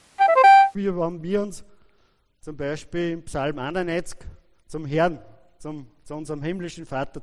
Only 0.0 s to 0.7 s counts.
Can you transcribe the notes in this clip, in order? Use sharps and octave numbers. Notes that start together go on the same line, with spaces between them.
G5
E5
C5
G5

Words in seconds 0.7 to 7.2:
wie wenn wir uns zum Beispiel im Psalm 91 zum Herrn, zum, zu unserem himmlischen Vater